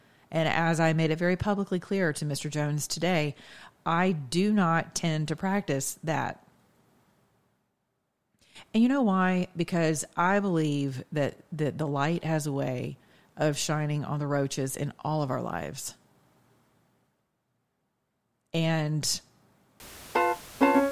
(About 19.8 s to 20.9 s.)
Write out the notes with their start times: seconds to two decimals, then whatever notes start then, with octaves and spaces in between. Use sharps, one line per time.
20.15 F4 B4 F5 A5
20.61 C#4 F4 B4 F5 A5
20.75 C#4